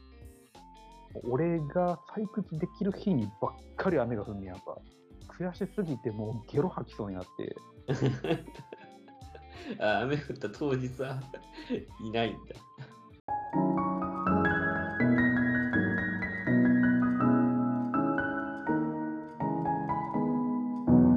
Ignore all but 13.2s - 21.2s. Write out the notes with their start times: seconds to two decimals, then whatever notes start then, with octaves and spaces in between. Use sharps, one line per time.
13.28 G#5
13.53 D#3 F#3 C#4 E4 A#5
13.77 C#6
14.02 D#6
14.26 F#2 E3 G#3 E6
14.45 G#6
14.51 F#6
14.76 G#6
15.00 B2 A#3 E4 B6
15.18 A#6
15.36 G#6
15.55 F#6
15.73 G#2 F#3 A#3 G#6
15.98 A#6
16.22 B6
16.47 B2 F#3 B3 E4 A#6
16.65 G#6
16.83 F#6
17.02 D#6
17.20 B2 G#3 C#4 E4 E6
17.94 D#3 G#3 C#4 E4 E6
18.18 F#6
18.67 D#3 A#3 D#4 A#5
19.40 C#3 E3 G#3 A#5
19.65 G#5
19.89 B5
20.14 D#3 G#3 B3 B5
20.87 E2 B2 F#3 B3 D#4